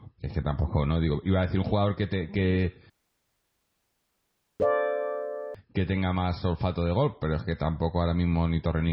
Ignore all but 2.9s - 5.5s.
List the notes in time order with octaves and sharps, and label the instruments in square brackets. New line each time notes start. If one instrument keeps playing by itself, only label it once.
[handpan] A4 C5 D5 F5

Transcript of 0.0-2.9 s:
es que tampoco, no digo, iba a decir un jugador que, te, que,